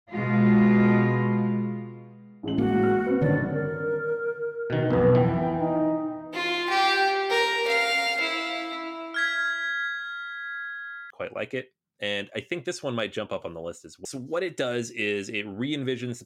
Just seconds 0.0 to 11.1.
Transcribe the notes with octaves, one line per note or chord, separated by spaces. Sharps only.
B2 G#3 F4
A1 G#3 F#7
A#3 F#4
F6
C4 B4
G2 D3 D#3 C#5 D5
A#4
B2 D#3
B1 F2 B3
E3 G5
D#4
F4
G4
A#4
F5
E4
F6 G#6 B6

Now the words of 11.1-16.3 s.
quite like it. And I think this one might jump up on the list as well. So, what it does is it re envisions the